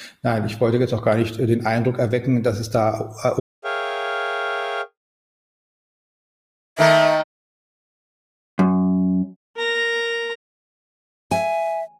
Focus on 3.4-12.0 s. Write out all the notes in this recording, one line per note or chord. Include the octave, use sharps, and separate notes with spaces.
G#4 A#4 C#5 E5 F5 G5
D#3 A3 A#3 E5
F#2
A#4 A#5
E5 G#5